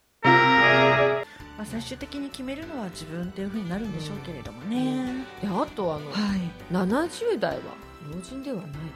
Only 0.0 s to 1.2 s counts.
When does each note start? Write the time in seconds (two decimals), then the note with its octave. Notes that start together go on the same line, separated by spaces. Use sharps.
0.24 C3 F4 A#4 A#5
0.59 G#4 D5 E5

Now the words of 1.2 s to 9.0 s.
まあ、最終的に決めるのは自分っていうふうになるんでしょうけれどもね、であとあの、はい。70代は 老人ではない